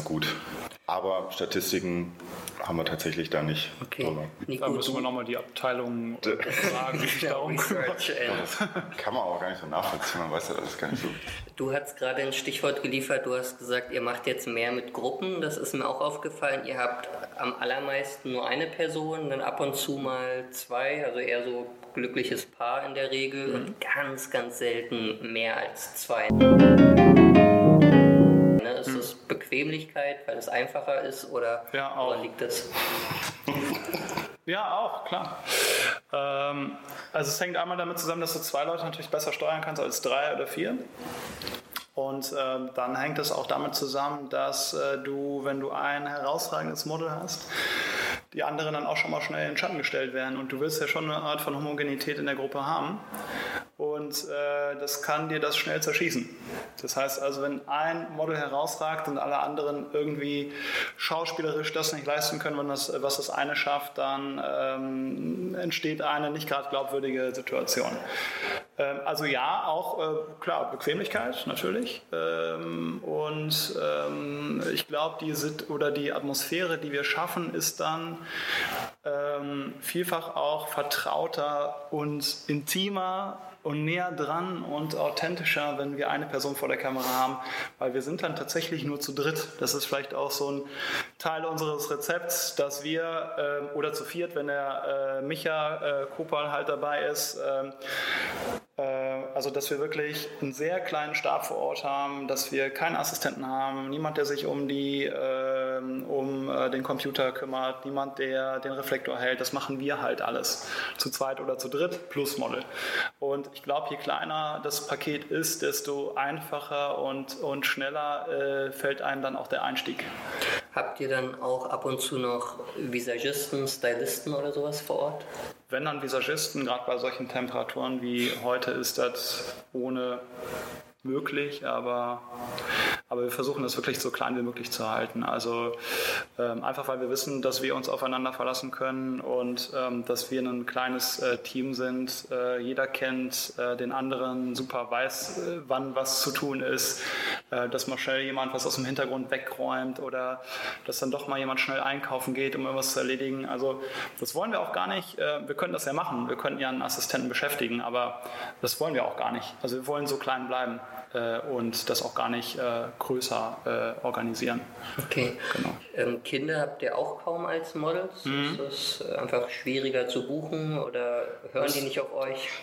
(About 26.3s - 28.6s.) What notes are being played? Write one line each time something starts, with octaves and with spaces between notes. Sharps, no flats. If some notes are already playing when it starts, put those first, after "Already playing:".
Already playing: F1
C4
E2 C#3 F#3
C4 D4
F1 C#4 D#4
F4 G4
E2 C#3 F#3
E4 F#4
G#2 D#4 F4
D#3 F#3
D4
G#2 B3 C#4
D#3 F#3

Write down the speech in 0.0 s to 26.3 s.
gut. Aber Statistiken haben wir tatsächlich da nicht. Okay. Nico, da müssen wir nochmal die Abteilung fragen, die sich darum kümmert. Kann man auch gar nicht so nachvollziehen, man weiß ja das gar nicht so. Du hast gerade ein Stichwort geliefert, du hast gesagt, ihr macht jetzt mehr mit Gruppen, das ist mir auch aufgefallen. Ihr habt am allermeisten nur eine Person, dann ab und zu mal zwei, also eher so glückliches Paar in der Regel mhm. und ganz, ganz selten mehr als zwei.